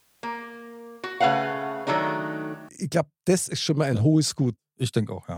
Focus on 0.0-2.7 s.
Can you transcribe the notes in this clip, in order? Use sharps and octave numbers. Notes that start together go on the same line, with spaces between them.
A#3
F#4
C#3 A3 B4 F5 F#5
D#3 F#3 A3 D4 D#4